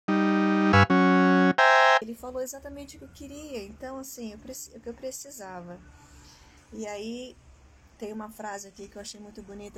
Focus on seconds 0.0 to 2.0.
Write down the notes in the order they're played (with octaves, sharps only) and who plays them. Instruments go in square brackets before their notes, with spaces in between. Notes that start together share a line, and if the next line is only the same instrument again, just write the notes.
[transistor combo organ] G3 D#4
G2 B4 F5 G#5 C#6 E6
F#3 C#4
C5 E5 G5 G#5 A#5